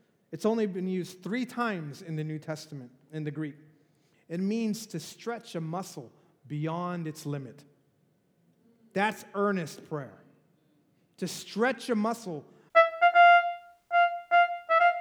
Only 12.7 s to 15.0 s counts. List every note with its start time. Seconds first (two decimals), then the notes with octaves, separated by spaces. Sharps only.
12.76 E5
13.02 F5
13.15 F5
13.93 F5
14.32 F5
14.70 E5
14.80 F5